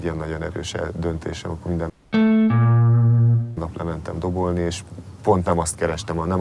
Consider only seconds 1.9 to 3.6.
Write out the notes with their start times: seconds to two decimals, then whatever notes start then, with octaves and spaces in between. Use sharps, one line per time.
2.14 A3
2.50 A#2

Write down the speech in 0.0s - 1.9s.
ilyen nagyon erős döntésem, akkor minden